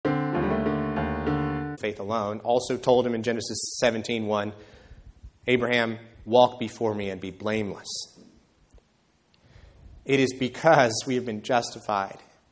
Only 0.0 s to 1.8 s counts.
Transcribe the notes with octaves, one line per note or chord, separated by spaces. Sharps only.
D3 C4
D#2 F3
G3
A3
D3
D#2
D3